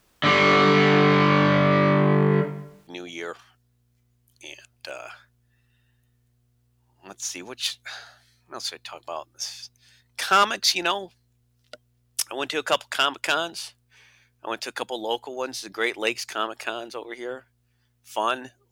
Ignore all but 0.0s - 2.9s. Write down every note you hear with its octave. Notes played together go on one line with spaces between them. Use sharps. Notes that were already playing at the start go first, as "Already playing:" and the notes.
D3 G3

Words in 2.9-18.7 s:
New Year, and uh, let's see which what else should I talk about? This comics, you know. I went to a couple comic cons. I went to a couple local ones, the Great Lakes Comic Cons over here. Fun,